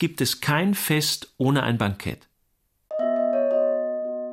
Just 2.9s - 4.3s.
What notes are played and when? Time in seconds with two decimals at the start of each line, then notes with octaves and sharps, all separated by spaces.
2.91 D#5
2.99 B3 F#4 E5
3.16 D#5
3.33 C#5
3.51 B3 F#4 D#5
4.02 B3 F#4